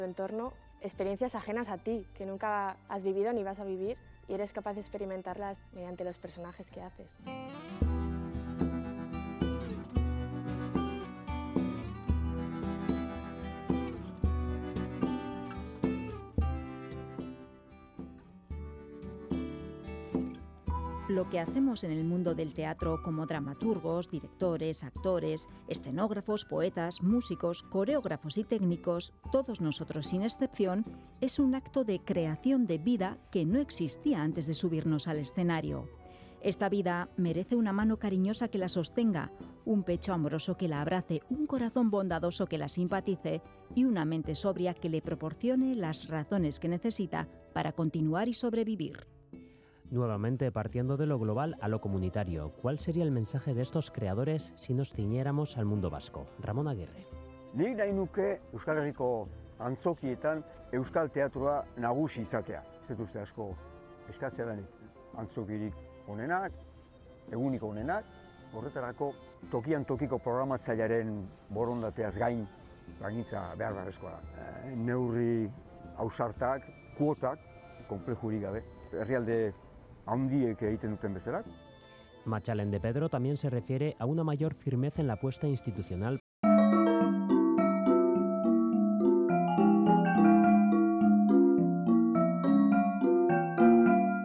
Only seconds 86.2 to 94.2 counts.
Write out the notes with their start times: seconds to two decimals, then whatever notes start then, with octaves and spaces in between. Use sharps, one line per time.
86.43 G#3 E5 E6
86.58 C#5 C#6
86.72 E4 E5 E6
86.86 A#4 A#5
87.01 G3
87.29 C4 E4
87.58 G3 E5 E6
87.86 C4 F4
88.15 G3
88.44 A#3 E4
88.73 G#3
89.00 C4 F4
89.29 F3 F5 F6
89.48 G#5
89.58 G#3 E4 G4 G5
89.86 F3 G#4 G#5
90.05 G5 G6
90.15 G#3 E4
90.24 F5 F6
90.44 G#3 F5 F6
90.72 E4
91.01 G#3
91.29 C#4 F4
91.58 F3
91.87 A#3 E4
92.15 F3 E5 E6
92.44 G#3 C#4 C#5 C#6
92.72 G3 F5 F6
93.01 C4 F4
93.29 E3 G5 G6
93.58 A#3 F4 F5 F6
93.86 G3 F5 F6